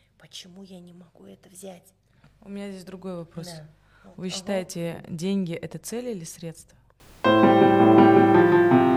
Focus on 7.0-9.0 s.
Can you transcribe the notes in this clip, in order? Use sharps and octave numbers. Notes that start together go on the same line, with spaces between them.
A2 C5
G3
G3
A2
G3
G3
F3
F3
C3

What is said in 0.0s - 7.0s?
почему я не могу это взять? У меня здесь другой вопрос. Да. Вы ага. считаете, деньги это цель или средство?